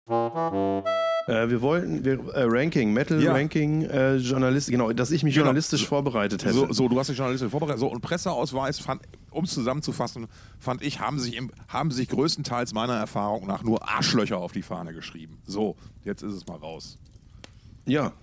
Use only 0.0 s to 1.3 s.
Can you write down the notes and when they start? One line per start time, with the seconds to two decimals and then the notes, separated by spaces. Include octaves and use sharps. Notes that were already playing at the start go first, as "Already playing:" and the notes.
0.09 A#2
0.34 E3
0.50 G2
0.86 E5